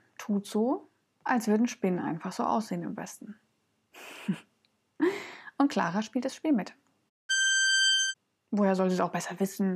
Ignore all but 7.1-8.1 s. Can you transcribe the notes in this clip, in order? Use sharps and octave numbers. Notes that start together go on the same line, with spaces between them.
G6